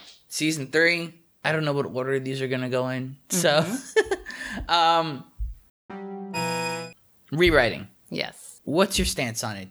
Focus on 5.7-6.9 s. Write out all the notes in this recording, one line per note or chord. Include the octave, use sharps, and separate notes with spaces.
F#3 G3
B2 E3 F3 A#5 D#7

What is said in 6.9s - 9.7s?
rewriting. Yes. What's your stance on it?